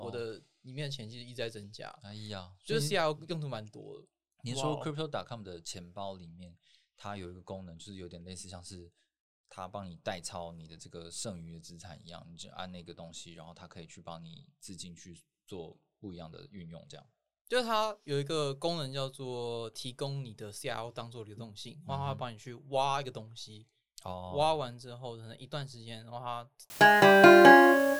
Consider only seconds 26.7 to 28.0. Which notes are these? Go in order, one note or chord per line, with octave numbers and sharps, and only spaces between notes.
G#3
G3
F4
C#4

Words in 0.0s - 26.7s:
我的里面的钱其实一直在增加，哎呀，就是所以 CRO 用途蛮多的。你说 Crypto.com 的钱包里面，它有一个功能，就是有点类似像是它帮你代抄你的这个剩余的资产一样，你就按那个东西，然后它可以去帮你资金去做不一样的运用，这样。就是它有一个功能叫做提供你的 CRO 当做流动性，然后它帮你去挖一个东西，哦挖完之后可能一段时间，然后它